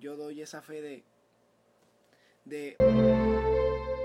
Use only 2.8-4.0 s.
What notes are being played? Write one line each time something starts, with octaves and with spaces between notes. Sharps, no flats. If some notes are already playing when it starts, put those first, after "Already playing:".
Already playing: C2 C3 A3 C5
A4
C5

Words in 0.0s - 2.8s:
yo doy esa fe de, de